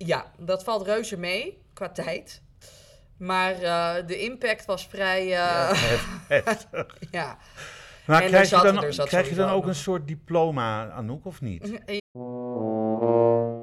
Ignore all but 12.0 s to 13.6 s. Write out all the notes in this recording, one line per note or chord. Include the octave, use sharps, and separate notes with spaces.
B2
A2
A#2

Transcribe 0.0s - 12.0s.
Ja, dat valt reuze mee qua tijd. Maar eh, de impact was vrij. eh, Ja, heftig. ja. Maar En krijg je dan, krijg je dan ook een soort diploma, Anouk, of niet?